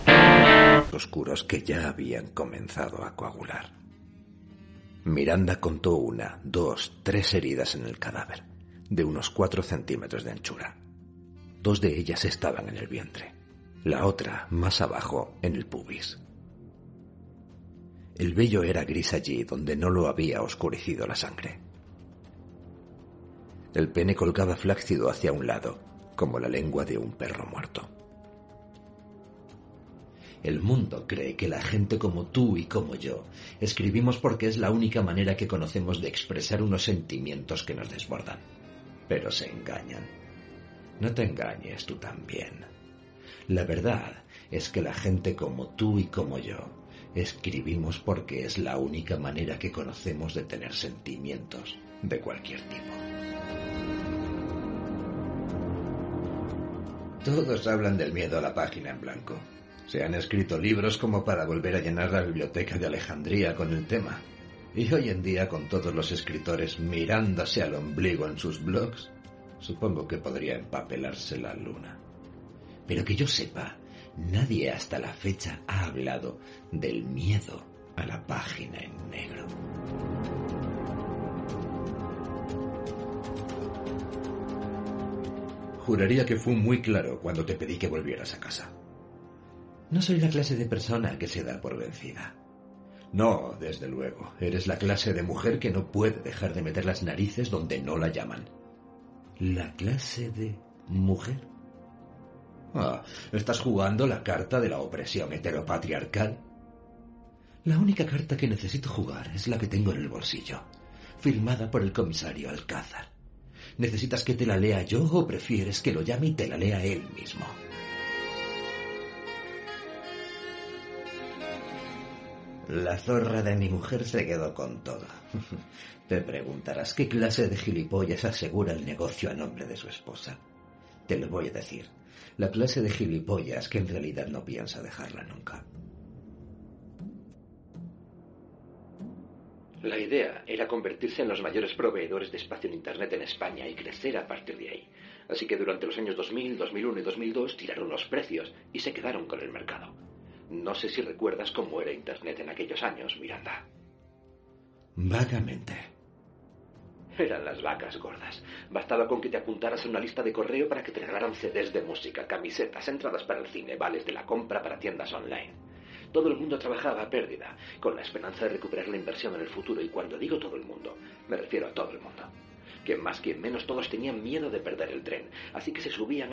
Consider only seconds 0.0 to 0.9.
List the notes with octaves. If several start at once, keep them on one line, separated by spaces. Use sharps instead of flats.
D#2 D3 F3 A#3 D4
D3 A3 D#4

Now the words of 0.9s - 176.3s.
oscuros que ya habían comenzado a coagular. Miranda contó una, dos, tres heridas en el cadáver de unos cuatro centímetros de anchura. Dos de ellas estaban en el vientre, la otra más abajo en el pubis. El vello era gris allí donde no lo había oscurecido la sangre. El pene colgaba flácido hacia un lado, como la lengua de un perro muerto. El mundo cree que la gente como tú y como yo escribimos porque es la única manera que conocemos de expresar unos sentimientos que nos desbordan pero se engañan. No te engañes tú también. La verdad es que la gente como tú y como yo escribimos porque es la única manera que conocemos de tener sentimientos de cualquier tipo. Todos hablan del miedo a la página en blanco. Se han escrito libros como para volver a llenar la biblioteca de Alejandría con el tema. Y hoy en día, con todos los escritores mirándose al ombligo en sus blogs, supongo que podría empapelarse la luna. Pero que yo sepa, nadie hasta la fecha ha hablado del miedo a la página en negro. Juraría que fue muy claro cuando te pedí que volvieras a casa. No soy la clase de persona que se da por vencida. No, desde luego. Eres la clase de mujer que no puede dejar de meter las narices donde no la llaman. ¿La clase de mujer? Ah, ¿estás jugando la carta de la opresión heteropatriarcal? La única carta que necesito jugar es la que tengo en el bolsillo, firmada por el comisario Alcázar. ¿Necesitas que te la lea yo o prefieres que lo llame y te la lea él mismo? La zorra de mi mujer se quedó con todo. Te preguntarás qué clase de gilipollas asegura el negocio a nombre de su esposa. Te lo voy a decir. La clase de gilipollas que en realidad no piensa dejarla nunca. La idea era convertirse en los mayores proveedores de espacio en Internet en España y crecer a partir de ahí. Así que durante los años 2000, 2001 y 2002 tiraron los precios y se quedaron con el mercado. No sé si recuerdas cómo era Internet en aquellos años, Miranda. Vagamente. Eran las vacas gordas. Bastaba con que te apuntaras a una lista de correo para que te regalaran CDs de música, camisetas, entradas para el cine, vales de la compra para tiendas online. Todo el mundo trabajaba a pérdida, con la esperanza de recuperar la inversión en el futuro, y cuando digo todo el mundo, me refiero a todo el mundo. que más que menos todos tenían miedo de perder el tren, así que se subían